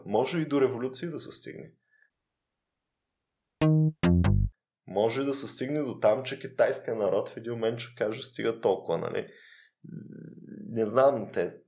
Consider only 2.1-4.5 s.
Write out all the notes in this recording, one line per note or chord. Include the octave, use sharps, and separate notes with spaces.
D#3
F2
G1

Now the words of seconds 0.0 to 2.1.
Може и до революции да се стигне.